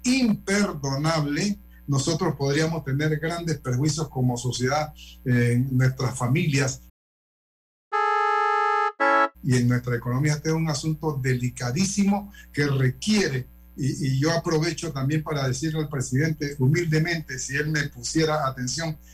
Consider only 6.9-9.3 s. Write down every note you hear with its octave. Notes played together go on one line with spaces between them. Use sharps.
G#4 A4
C#4 E4 A4 C#5 E5